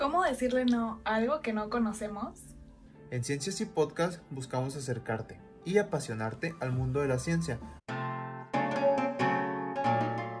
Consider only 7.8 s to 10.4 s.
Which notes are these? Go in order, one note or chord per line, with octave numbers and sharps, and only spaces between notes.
C3 F3 A3
C#3 F#3 A3 D4
D4
C#4
C4
C#3 F#3 A3 C4
C#4
A#2 F#3 A3 D4
D#4
F4